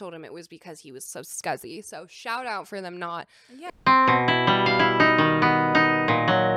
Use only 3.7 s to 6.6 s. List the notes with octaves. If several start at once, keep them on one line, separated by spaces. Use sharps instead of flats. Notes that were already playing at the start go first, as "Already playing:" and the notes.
C4
B2
E4
G3
F5
E4
D#4
D#3
B3
D#4
A#2
F#3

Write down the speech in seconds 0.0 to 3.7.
told him it was because he was so scuzzy. So shout out for them not Yeah.